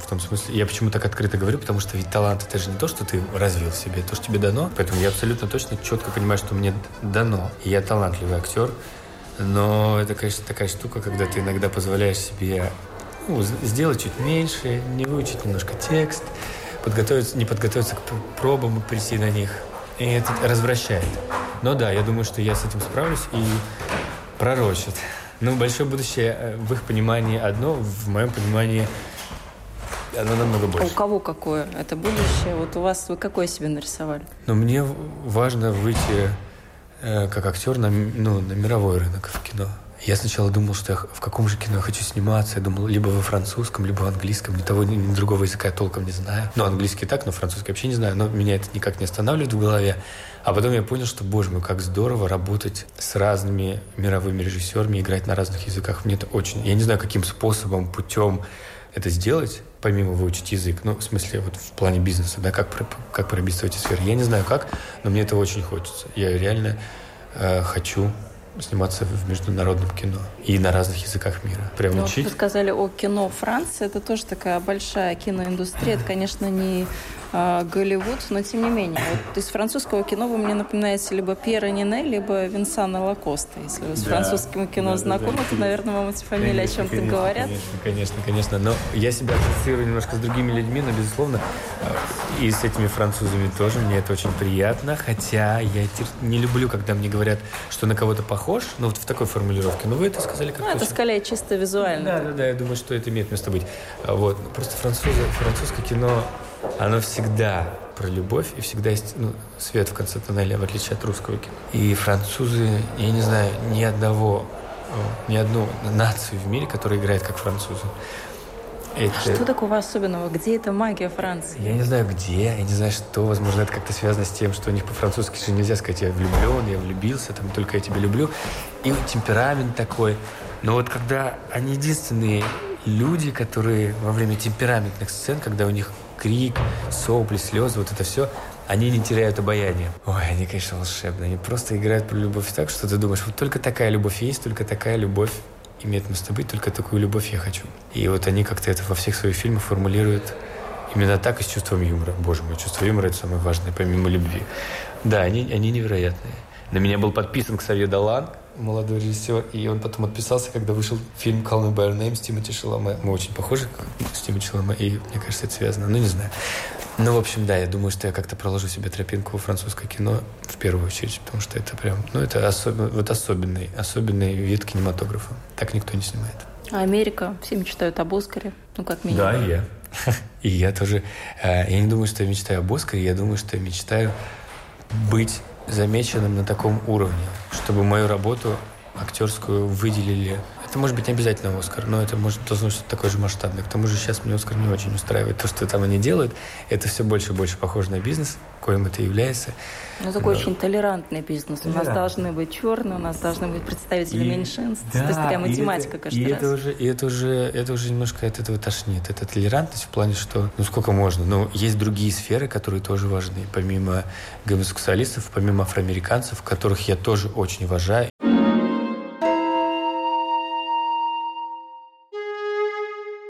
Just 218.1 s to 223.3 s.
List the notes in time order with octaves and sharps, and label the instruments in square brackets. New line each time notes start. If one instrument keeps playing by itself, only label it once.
[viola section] F#3 A3 A#3 C#4 D#4 F4
C5
[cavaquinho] E4 C5 [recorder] A#5
[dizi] G#4